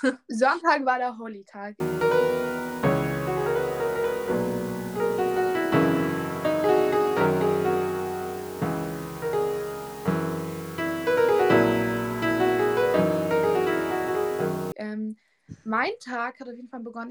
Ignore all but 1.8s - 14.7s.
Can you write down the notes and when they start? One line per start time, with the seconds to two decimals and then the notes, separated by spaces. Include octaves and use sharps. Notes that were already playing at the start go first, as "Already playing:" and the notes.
Already playing: E2 D#3 F#3
2.01 A#4
2.11 B4
2.83 C#2 C#3 E3 C#5
3.27 F#4
3.37 G#4
3.46 A#4
3.55 B4
3.80 A#4
3.96 A#4
4.04 B4
4.28 B1 A#2 F#3 B4
4.96 G#4
5.00 A#4
5.18 F#4
5.36 F#4
5.55 E4
5.72 G#1 F#2 C#3 E3 E4
6.45 D#4
6.64 G#4
6.69 F#4
6.92 G#4
7.17 F#2 D#3 F#3 A#4
7.41 G#4
7.65 F#4
8.61 C#2 C#3 E3
9.22 A#4
9.33 G#4
10.05 F#2 E3
10.78 E4
11.07 B4
11.17 A#4
11.29 G#4
11.39 F#4
11.50 A#1 A#2 F#3 E4
12.22 E4
12.40 F#4
12.59 G#4
12.77 B4
12.94 F#2 E3 D#4
13.31 A#4
13.43 G#4
13.55 F#4
13.67 E4
13.91 F#4
14.08 F#4
14.15 G#4
14.39 F#2 D#3 F#3